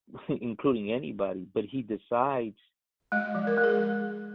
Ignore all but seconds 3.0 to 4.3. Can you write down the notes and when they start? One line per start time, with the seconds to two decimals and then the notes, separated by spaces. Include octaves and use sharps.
3.12 G#3 D#5
3.35 F3
3.47 A#4
3.57 G#3
3.64 G#4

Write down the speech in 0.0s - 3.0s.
including anybody, but He decides